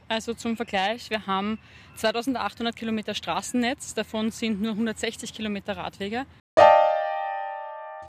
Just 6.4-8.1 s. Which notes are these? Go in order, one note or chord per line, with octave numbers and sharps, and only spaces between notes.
D5 D#5 F5 G5 A5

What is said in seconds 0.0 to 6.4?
Also zum Vergleich, wir haben 2800 Kilometer Straßennetz, davon sind nur 160 Kilometer Radwege.